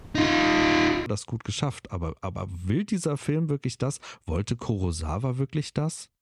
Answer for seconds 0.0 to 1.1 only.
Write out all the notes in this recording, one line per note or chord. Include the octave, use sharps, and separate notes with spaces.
D#4 F4